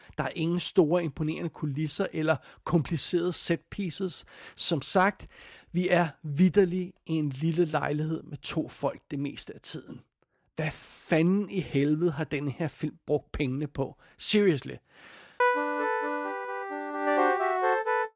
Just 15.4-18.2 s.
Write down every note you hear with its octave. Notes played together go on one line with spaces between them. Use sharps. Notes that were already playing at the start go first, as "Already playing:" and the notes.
Already playing: B4
D4
A4
D4
G4
G4
D4
G4
D5
F#4 C5
F#4 E5
A4 C5
A4 B4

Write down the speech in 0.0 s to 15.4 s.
der er ingen store imponerende kulisser eller komplicerede set pieces. Som sagt, vi er vidderlig i en lille lejlighed med to folk det meste af tiden. Hvad fanden i helvede har den her film brugt pengene på? Seriously.